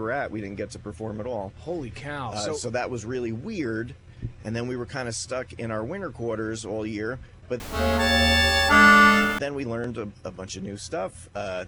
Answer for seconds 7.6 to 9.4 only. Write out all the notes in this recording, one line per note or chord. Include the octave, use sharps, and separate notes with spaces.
D#2 G#3 A3 C#4
G4 C#5 A5
G#3 D4 A4 D#5 F5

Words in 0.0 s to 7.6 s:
were at, we didn't get to perform at all. Holy cow! Uh, so, so that was really weird. And then we were kind of stuck in our winter quarters all year. But